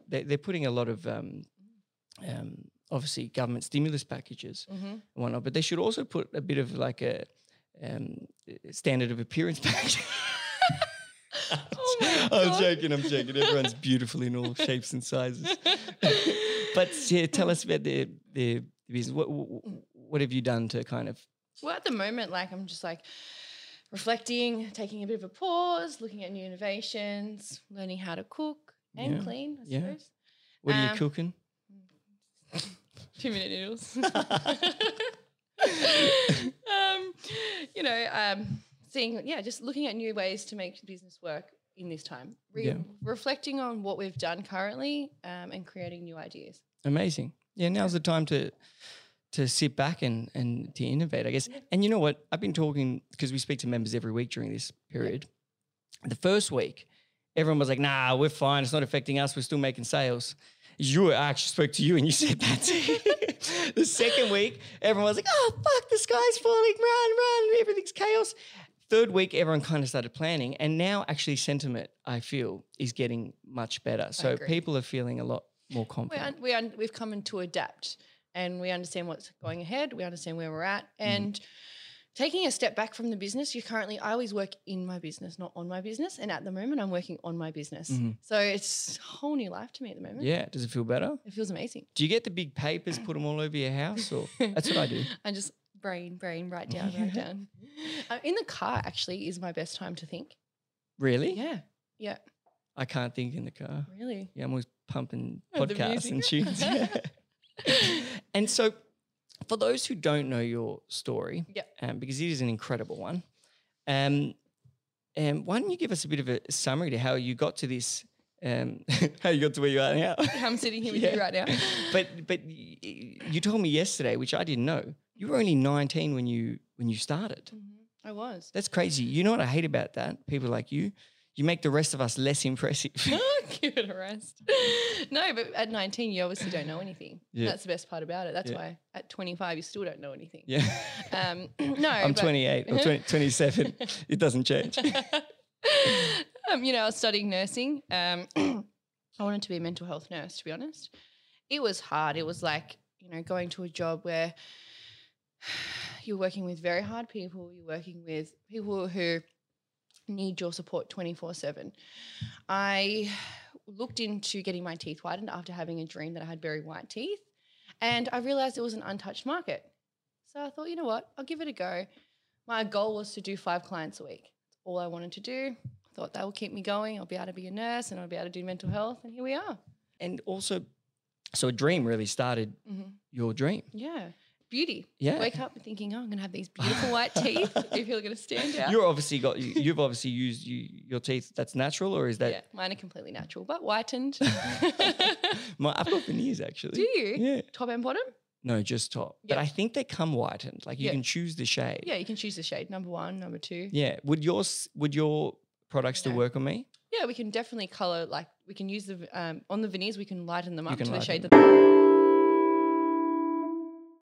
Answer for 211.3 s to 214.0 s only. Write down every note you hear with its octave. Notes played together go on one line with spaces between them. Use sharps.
D4 E4 G4 A4 A#4 C5